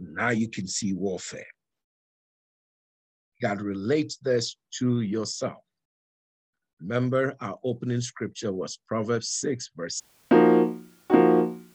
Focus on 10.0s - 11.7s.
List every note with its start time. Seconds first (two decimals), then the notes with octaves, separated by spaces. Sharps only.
10.31 F3 A#3 D#4 F#4
11.10 F3 A#3 D#4 F#4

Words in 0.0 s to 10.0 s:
now you can see warfare. God relates this to yourself. Remember, our opening scripture was Proverbs 6, verse